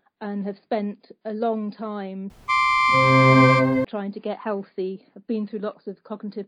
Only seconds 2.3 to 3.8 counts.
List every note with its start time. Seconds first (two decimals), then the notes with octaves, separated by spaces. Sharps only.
2.49 C6 D6
2.91 C3 C5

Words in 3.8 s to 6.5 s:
trying to get healthy. I've been through lots of cognitive